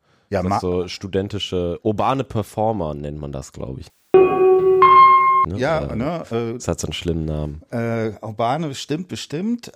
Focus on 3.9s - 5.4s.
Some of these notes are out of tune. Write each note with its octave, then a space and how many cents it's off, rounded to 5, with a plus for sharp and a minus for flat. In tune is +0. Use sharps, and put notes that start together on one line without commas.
F#4 +25
C6 +30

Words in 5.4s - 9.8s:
Ne? Ja, Oder, ne? Äh, das hat so einen schlimmen Namen. Äh, urbane bestimmt, bestimmt.